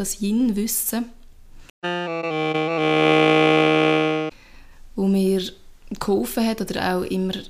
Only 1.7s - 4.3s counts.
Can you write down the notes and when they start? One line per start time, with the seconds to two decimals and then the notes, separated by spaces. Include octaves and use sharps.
1.84 F3
2.07 E3
2.23 E3
2.31 D#3
2.54 D#3
2.68 E3
2.78 D#3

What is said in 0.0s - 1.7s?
das Yin-Wissen,